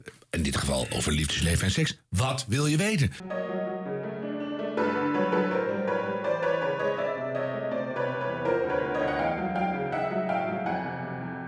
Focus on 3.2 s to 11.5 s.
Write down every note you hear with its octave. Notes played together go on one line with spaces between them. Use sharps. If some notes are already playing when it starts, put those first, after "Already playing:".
Already playing: F#3
A#3 C#5 D#5
F#3
F#3
C#3
A3
D4
D4
A3
G2 A4 B4
D3
F#3 B4 C#5
F#3 A4 B4
A2 A#4 C5
G3
A2 B4 C#5
G3
E3 C5 D5
E3 B4 C#5
C#3 B4 C#5
G#3 C#5 D#5
C4 D5 E5
C3
C3 C#5 D#5
A3
C3 C5 D5
C3
B4 C#5
C3
B4 C#5
E2
F3 A#4 C5
D2
B4 C#5
D2
C#5 D#5
D2
F#5
E2 F5 G5
F#3
F#3 F5 G5
C#3
D#4 E5 F#5
F#3
A2 F5 G5
F#3
F2 F#5 G#5
C3
C3
F2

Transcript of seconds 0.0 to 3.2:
In dit geval over liefdesleven en seks. Wat wil je weten?